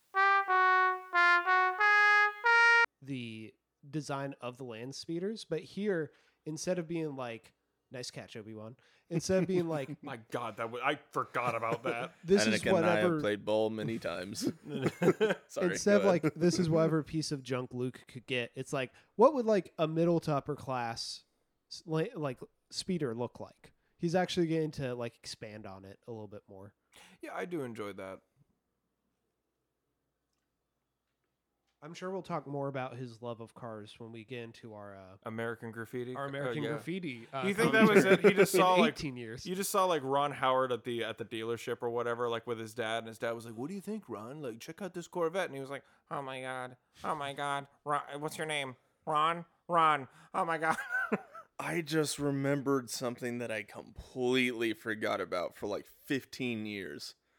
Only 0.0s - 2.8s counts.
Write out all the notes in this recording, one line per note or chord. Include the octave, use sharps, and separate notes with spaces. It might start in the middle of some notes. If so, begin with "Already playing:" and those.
G4
F#4
F4
F#4
G#4
A#4